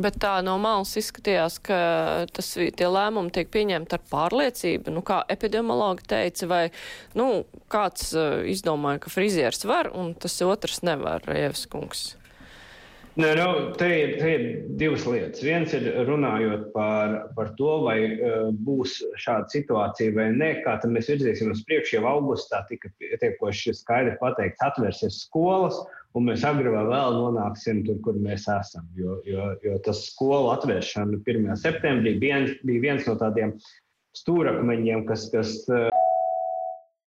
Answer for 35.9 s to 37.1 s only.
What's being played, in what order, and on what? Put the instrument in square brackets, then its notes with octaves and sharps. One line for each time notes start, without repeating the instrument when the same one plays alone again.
[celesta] E5 F#5